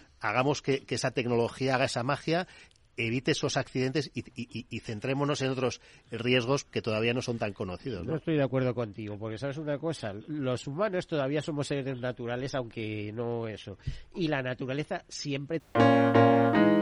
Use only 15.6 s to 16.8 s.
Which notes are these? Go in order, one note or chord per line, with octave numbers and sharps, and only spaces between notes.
A#2 A#3 C#4
A#2 A#3 C#4
E3 G#3 D#4